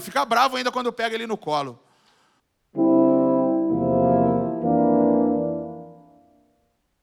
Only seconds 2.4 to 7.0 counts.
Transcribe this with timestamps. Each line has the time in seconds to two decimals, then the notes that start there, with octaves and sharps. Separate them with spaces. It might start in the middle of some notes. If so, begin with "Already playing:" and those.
2.76 D3 G3 C4 E4
3.69 E2 C3 F3 A#3 E4
4.62 F2 E3 A#3 D4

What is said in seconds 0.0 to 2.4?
fica bravo ainda quando pega ele no colo.